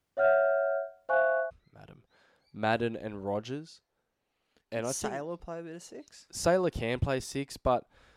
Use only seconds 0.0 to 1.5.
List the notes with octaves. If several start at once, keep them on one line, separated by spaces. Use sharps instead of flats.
C#5 E5 F#5 F6 G6
C5 E5 F5 G#5 C#6 F#6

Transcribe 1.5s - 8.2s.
Madam, Madden and Rogers. And I think Sailor play a bit of six. Sailor can play six, but